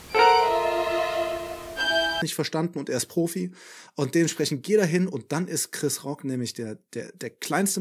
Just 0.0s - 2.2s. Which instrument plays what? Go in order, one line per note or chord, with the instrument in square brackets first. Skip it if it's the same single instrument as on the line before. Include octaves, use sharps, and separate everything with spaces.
[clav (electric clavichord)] A4 A#4 [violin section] C5 F#5 D7
[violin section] F4 D#5 E5
E4 G#5 G6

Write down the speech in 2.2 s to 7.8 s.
nicht verstanden und er ist Profi. Und dementsprechend geh da hin und dann ist Chris Rock nämlich der, der, der kleinste